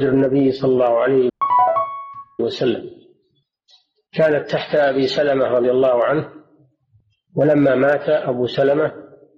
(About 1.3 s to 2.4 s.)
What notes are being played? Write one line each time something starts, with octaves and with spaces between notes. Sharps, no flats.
C#6
B5
F#5
E5
C#6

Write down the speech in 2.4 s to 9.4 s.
وسلم. كانت تحت أبي سلمة رضي الله عنه ولما مات أبو سلمة